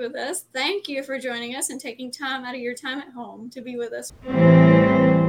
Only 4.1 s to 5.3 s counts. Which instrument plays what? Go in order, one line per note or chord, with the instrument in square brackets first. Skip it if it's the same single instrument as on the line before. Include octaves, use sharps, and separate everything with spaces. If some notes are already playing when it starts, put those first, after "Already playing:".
[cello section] A2 E3 G3 C4